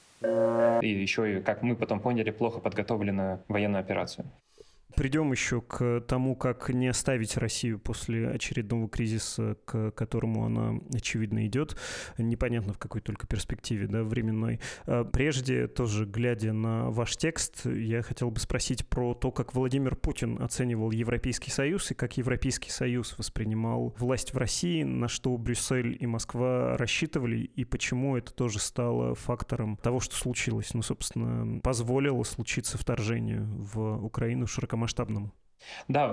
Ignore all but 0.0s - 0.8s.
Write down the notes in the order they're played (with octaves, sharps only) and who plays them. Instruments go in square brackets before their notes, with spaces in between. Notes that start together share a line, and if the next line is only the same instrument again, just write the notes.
[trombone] A#2 [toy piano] C#5
[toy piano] D5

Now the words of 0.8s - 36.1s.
и еще как мы потом поняли, плохо подготовленную подготовленную военную операцию. Придем еще к тому, как не оставить Россию после очередного кризиса, к которому она, очевидно, идет. Непонятно в какой только перспективе, да, временной. А прежде, тоже глядя на ваш текст, я хотел бы спросить про то, как Владимир Путин оценивал Европейский Союз и как Европейский Союз воспринимал власть в России, на что Брюссель и Москва рассчитывали, и почему это тоже стало фактором того, что случилось. Ну, собственно, позволило случиться вторжению в Украину широкомасштабно масштабному. Да,